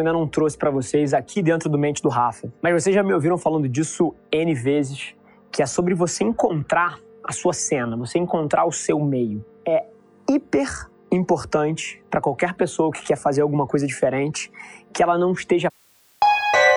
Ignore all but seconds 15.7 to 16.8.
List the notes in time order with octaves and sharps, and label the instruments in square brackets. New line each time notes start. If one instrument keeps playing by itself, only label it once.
[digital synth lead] G#5
[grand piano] C5 D5 F#5 [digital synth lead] B6